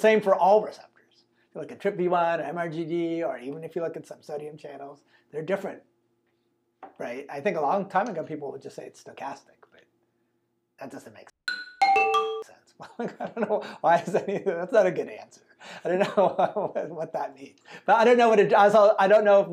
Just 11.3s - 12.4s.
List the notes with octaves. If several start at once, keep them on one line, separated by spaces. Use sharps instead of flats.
F#6
G5
A4
D6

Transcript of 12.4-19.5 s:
sense. I don't know why is any. That's not a good answer. I don't know what that means, but I don't know what it. Also, I don't know if